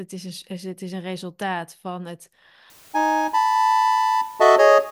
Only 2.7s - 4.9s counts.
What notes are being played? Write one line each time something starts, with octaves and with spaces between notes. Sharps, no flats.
D#4 G#5
A5 B5
F#4 A4 D#5 E5 A5
G#4 C#5 D#5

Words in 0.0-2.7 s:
Het is een, het is een resultaat van het,